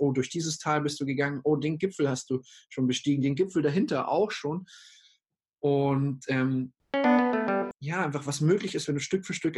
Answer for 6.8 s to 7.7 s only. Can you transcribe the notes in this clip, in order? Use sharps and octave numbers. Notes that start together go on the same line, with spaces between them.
C#4
B3 D4
B3
A3
G3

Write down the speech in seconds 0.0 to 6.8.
oh, durch dieses Tal bist du gegangen, oh, den Gipfel hast du schon bestiegen, den Gipfel dahinter auch schon. Und ähm,